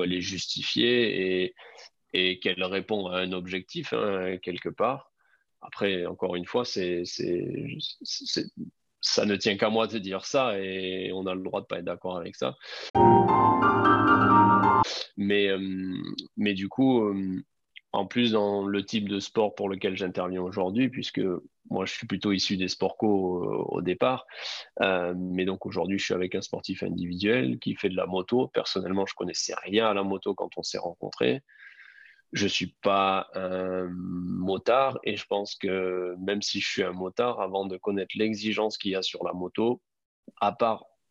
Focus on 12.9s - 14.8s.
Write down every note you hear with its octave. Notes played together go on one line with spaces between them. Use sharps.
C2 A#2 F3 G5 A#5
A5 C6
D6 F6
E6 G6
D6 F6
E6
A#5 D6
A5 C6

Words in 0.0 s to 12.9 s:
elle est justifiée et, qu'elle répond à un objectif, hein, quelque part. Après, encore une fois, ça ne tient qu'à moi de dire ça et on a le droit de pas être d'accord avec ça.